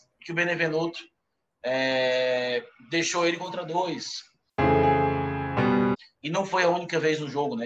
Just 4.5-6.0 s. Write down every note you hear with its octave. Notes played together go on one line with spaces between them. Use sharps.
F2 C#3 E3 A3 G#4
G#4
B2 G3 B3